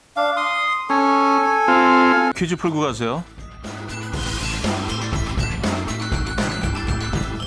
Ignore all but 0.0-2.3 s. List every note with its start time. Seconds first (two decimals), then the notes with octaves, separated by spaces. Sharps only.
0.16 D4 F5
0.37 C6 D#6
0.90 C#4 A4 G#5
1.68 C4 F4